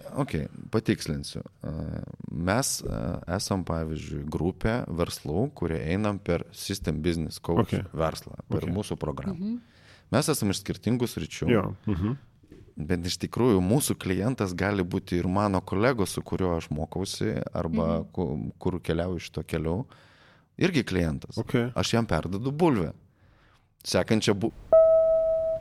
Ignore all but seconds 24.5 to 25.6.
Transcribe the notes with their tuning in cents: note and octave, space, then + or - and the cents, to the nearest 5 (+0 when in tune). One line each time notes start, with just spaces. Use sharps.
E5 -30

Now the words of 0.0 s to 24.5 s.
Ok, patikslinsiu. Mes esam, pavyzdžiui, grupė verslų, kurie einam per System Business Coach okay. verslą, per okay. mūsų programą. Mhm. Mes esame iš skirtingų sričių. Jo. Mhm. Bet iš tikrųjų mūsų klientas gali būti ir mano kolegos, su kuriuo aš mokausi, arba mhm. kur, kur keliauju iš to keliu, irgi klientas. Okay. Aš jam perdodu bulvę. Sekančia,